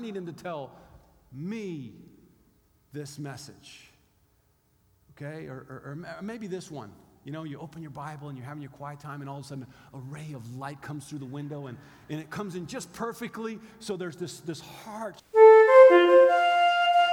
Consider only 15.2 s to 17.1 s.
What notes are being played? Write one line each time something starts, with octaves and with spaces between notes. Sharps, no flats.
A4
C5
F4
C5
F5
F5